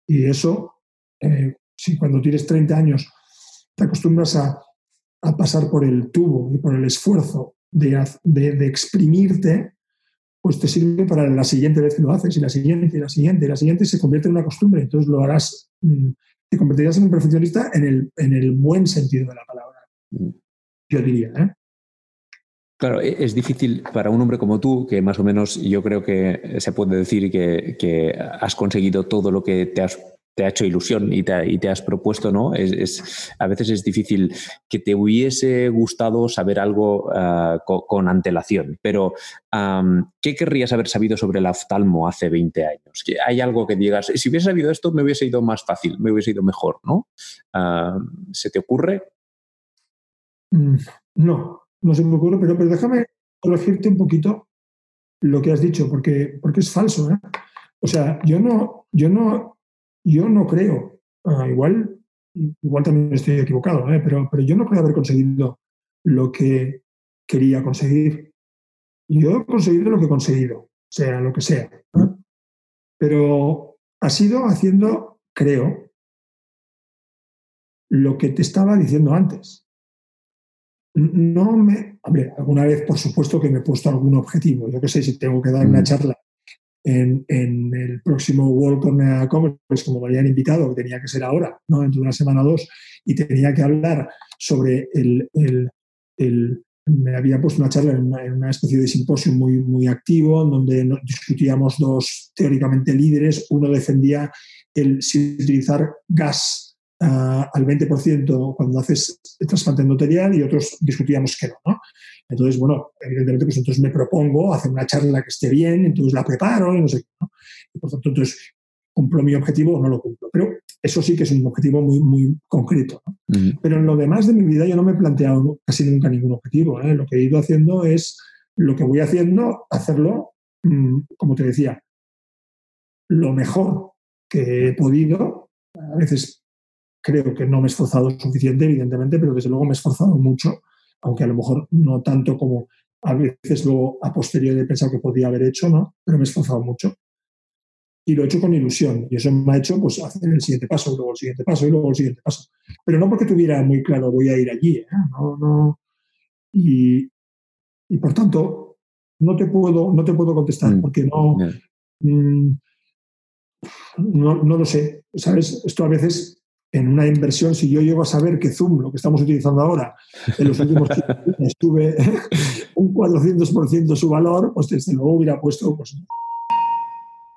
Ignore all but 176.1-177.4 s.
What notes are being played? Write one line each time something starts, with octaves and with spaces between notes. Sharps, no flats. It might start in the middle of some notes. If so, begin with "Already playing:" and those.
Already playing: A#5
A#5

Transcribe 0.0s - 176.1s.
Y eso, eh, si cuando tienes 30 años te acostumbras a, pasar por el tubo y por el esfuerzo de, de, exprimirte, pues te sirve para la siguiente vez que lo haces, y la siguiente, y la siguiente, y la siguiente, se convierte en una costumbre. Entonces lo harás, mm, te convertirás en un perfeccionista en el, en el buen sentido de la palabra. Mm. Yo diría, ¿eh? Claro, e-, es difícil para un hombre como tú, que más o menos yo creo que se puede decir que, has conseguido todo lo que te, has, ha hecho ilusión y te, has propuesto, ¿no? A veces es difícil que te hubiese gustado saber algo ah, con, antelación, pero ¿qué querrías haber sabido sobre el oftalmo hace 20 años? ¿Hay algo que digas, si hubiese sabido esto me hubiese ido más fácil, me hubiese ido mejor, ¿no? ¿Se te ocurre? Mm, no, no se me ocurre, pero, pero déjame corregirte un poquito lo que has dicho, porque, porque es falso. ¿eh? O sea, yo no, yo no, yo no creo, ah, igual, igual también estoy equivocado, ¿eh? pero, pero yo no creo haber conseguido lo que quería conseguir. Yo he conseguido lo que he conseguido, sea lo que sea. Pero ha sido haciendo, creo, lo que te estaba diciendo antes no me. Hombre, alguna vez, por supuesto, que me he puesto algún objetivo. Yo qué sé, si tengo que dar una mm. charla en, en, el próximo World Cornea Congress, como me habían invitado, que tenía que ser ahora, ¿no? dentro de una semana o dos, y tenía que hablar sobre el, el, el, me había puesto una charla en una, especie de simposio muy, muy activo, en donde discutíamos dos teóricamente líderes. Uno defendía el si utilizar gas al 20% cuando haces trasplante endotelial y otros discutíamos que no, no. Entonces, bueno, evidentemente, pues entonces me propongo hacer una charla que esté bien, entonces la preparo y no sé qué. ¿no? Y por tanto, entonces, ¿cumplo mi objetivo o no lo cumplo? Pero eso sí que es un objetivo muy, muy concreto. Pero en lo demás de mi vida yo no me he planteado casi nunca ningún objetivo. ¿eh? Lo que he ido haciendo es lo que voy haciendo, hacerlo, mm, como te decía, lo mejor que he podido. A veces creo que no me he esforzado suficiente, evidentemente, pero desde luego me he esforzado mucho, aunque a lo mejor no tanto como a veces luego a posteriori he pensado que podía haber hecho, ¿no? Pero me he esforzado mucho y lo he hecho con ilusión. Y eso me ha hecho pues, hacer el siguiente paso, y luego el siguiente paso, y luego el siguiente paso. Pero no porque tuviera muy claro, voy a ir allí. ¿eh? No, no. Y, y, por tanto, no te puedo, no te puedo contestar, mm. porque no, mm, no, no, lo sé. ¿Sabes? Esto a veces en una inversión, si yo llego a saber que Zoom, lo que estamos utilizando ahora, en los últimos años tuve un 400% su valor, pues desde luego hubiera puesto pues,